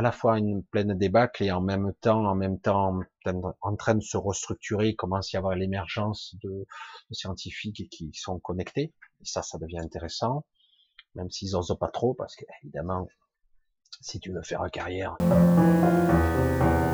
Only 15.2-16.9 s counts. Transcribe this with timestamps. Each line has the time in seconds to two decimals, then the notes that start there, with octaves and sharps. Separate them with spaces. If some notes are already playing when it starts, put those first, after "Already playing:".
Already playing: F2 A3
15.31 F2
15.57 E3
15.83 F4
16.09 E2
16.35 C3
16.61 E2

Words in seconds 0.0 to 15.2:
la fois une pleine débâcle et en même temps, en même temps, en train de se restructurer. Il commence à y avoir l'émergence de, de scientifiques qui sont connectés. Et ça, ça devient intéressant même s'ils osent pas trop, parce que évidemment, si tu veux faire une carrière,